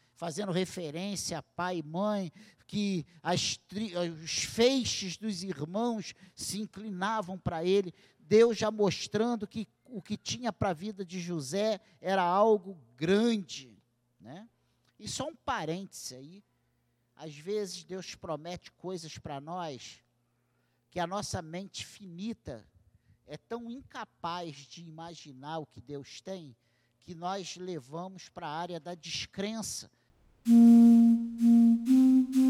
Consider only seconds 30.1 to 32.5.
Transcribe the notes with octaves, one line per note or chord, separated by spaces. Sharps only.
A#3
A#3
C4
C4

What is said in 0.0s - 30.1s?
fazendo referência a pai e mãe, que as, os feixes dos irmãos se inclinavam para ele. Deus já mostrando que o que tinha para a vida de José era algo grande. Né? E só um parêntese aí. Às vezes Deus promete coisas para nós que a nossa mente finita é tão incapaz de imaginar o que Deus tem, que nós levamos para a área da descrença.